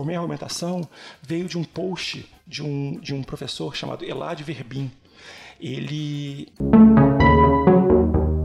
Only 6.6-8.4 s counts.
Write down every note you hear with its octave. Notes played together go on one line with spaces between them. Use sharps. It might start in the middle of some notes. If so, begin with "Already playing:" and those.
Already playing: C#2
A3
C#3
D#2 B5
C#3
F#3
D#2
D#2